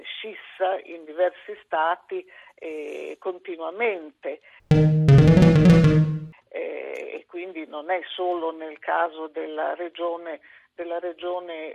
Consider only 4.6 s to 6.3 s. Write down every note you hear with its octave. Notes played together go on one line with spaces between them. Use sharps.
D#3
C#3
D#3
E3
F#3
E3
D#3
F#3
E3
D#3